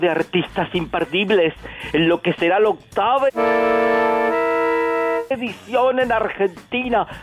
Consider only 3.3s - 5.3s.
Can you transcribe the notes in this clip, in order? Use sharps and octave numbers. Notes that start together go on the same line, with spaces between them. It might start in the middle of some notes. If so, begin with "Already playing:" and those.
A#3 E4 A4 D5 A5
E4 A#4 E5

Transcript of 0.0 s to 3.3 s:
de artistas imperdibles en lo que será la octava